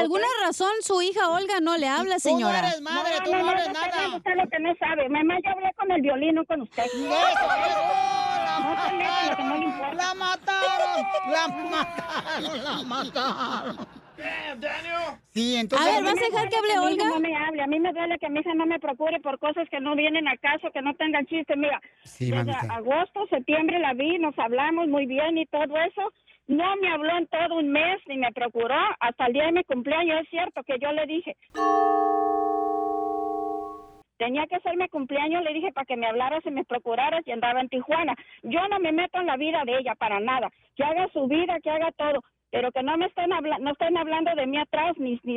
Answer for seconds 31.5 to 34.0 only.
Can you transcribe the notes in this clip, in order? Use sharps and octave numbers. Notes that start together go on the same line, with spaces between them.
D#4 G#4 A4 F5 G5 C#6